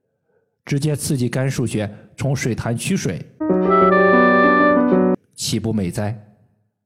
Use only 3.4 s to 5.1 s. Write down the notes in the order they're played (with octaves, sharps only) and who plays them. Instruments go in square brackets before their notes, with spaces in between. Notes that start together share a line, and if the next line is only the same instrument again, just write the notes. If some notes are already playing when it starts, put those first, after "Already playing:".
Already playing: [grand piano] D#4
F#3
[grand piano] G4 [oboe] E5
[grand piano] F#3
[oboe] D5
[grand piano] G4
B3
G4
D4
D4
B3
F#3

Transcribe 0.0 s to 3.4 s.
直接刺激肝腧穴从水潭取水，